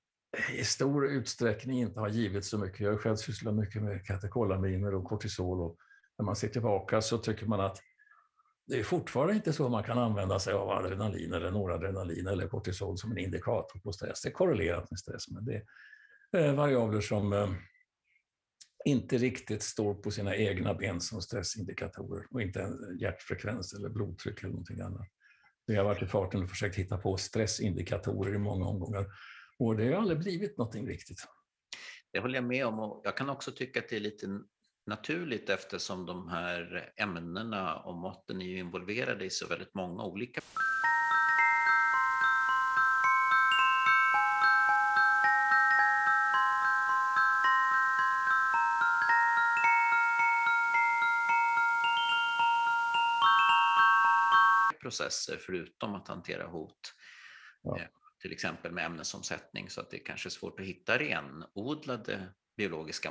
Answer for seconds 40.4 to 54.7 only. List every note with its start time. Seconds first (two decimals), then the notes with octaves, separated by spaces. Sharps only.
40.57 E6 G6
40.84 A#5 A#6
41.11 E6 G6
41.29 A#6
41.38 A#5 C7
41.66 E6 G6
41.94 C6
42.21 E6 G6
42.49 C6
42.77 E6 G6
43.04 C6 C#7
43.31 E6 G6
43.52 F7
43.59 C6 E7
43.86 E6 G6 C#7
44.14 G#5
44.42 E6 G6
44.69 G#5
44.96 E6 G6
45.24 G#5 A#6
45.51 E6 G6 A#6
45.71 A#6
45.79 G#5 G#6
46.07 E6 G6
46.34 C6 G#6
46.62 E6 G6
46.89 C6
47.16 E6 G6 G#6
47.44 C6 A#6
47.71 E6 G6
47.99 C6 G#6
48.27 E6 G6
48.54 A#5
48.81 F6
49.02 G#6
49.09 A#5 A#6
49.37 F6
49.57 E7
49.64 A#5 C#7
49.92 F6
50.19 A#5 C#7
50.46 F6
50.74 A#5 C7
51.02 F6
51.29 A#5 C#7
51.57 F6
51.84 A#5 F7
51.97 G7
52.09 F6 F7
52.39 A#5 F7
52.67 F6
52.94 A#5 F7
53.22 C#6 E6 G6 G7
53.39 E7
53.49 A#5 F7
53.77 C#6 E6 G6
54.04 A#5
54.32 C#6 E6 G6